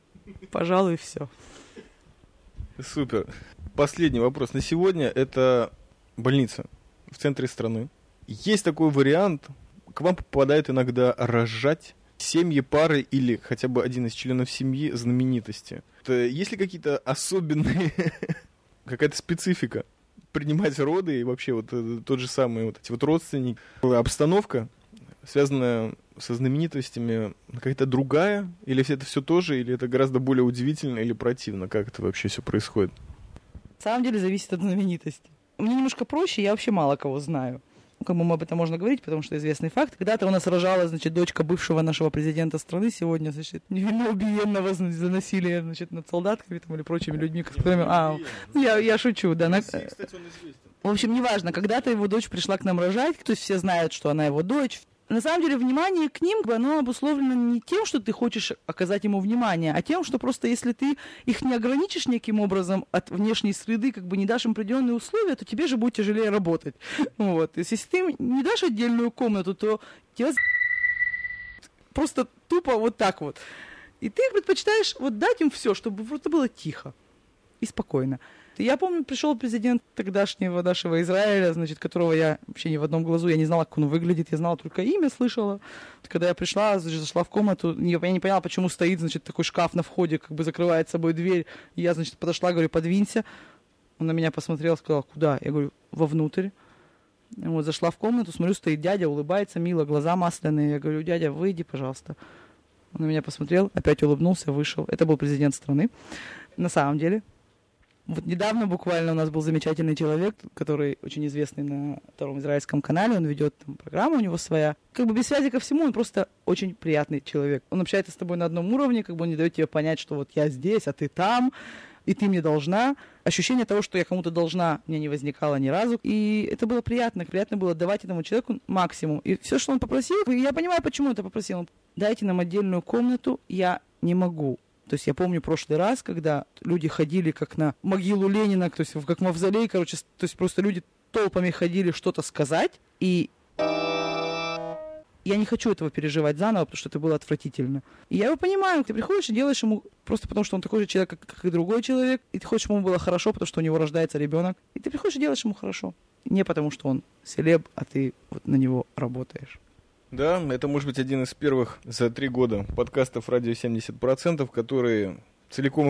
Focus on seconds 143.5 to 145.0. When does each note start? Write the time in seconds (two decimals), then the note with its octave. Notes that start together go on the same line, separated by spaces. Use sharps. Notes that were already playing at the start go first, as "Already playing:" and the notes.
143.59 G2 E3 D#4 D6 E6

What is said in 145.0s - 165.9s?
я не хочу этого переживать заново, потому что это было отвратительно. И я его понимаю, ты приходишь и делаешь ему просто потому, что он такой же человек, как, как и другой человек, и ты хочешь, чтобы ему было хорошо, потому что у него рождается ребенок, и ты приходишь и делаешь ему хорошо. Не потому, что он селеб, а ты вот на него работаешь. Да, это может быть один из первых за три года подкастов «Радио 70%», которые целиком